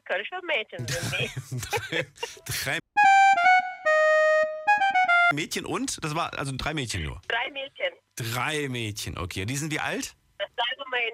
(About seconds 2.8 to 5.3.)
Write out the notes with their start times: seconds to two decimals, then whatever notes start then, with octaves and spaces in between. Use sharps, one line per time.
2.97 G#5
3.04 G5
3.37 F5
3.45 F#5
3.86 D#5
4.68 G#5
4.80 G5
4.94 F#5
5.08 F5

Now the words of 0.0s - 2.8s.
Kölscher Mädchen sind die. drei, drei